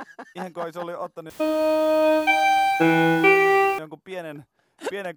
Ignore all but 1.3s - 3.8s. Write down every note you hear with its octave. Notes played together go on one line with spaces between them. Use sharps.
D#4
G5
E3
G4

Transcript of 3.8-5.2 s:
jonkun pienen, pienen